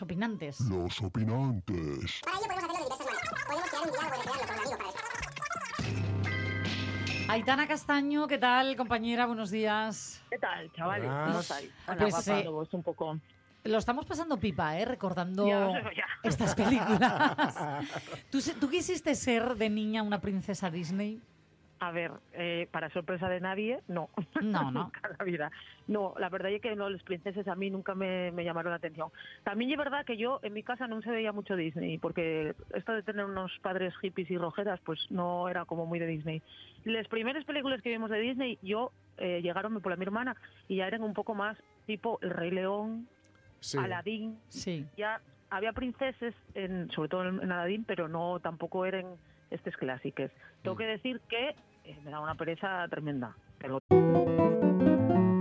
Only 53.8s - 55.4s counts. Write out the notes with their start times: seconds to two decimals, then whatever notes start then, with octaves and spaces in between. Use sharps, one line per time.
53.91 E3 F#4
54.08 C4
54.15 F4
54.27 E3
54.38 E4
54.44 A3
54.62 F#3 D4
54.80 C4
54.86 D#4
54.98 A2
55.09 F4
55.15 F#3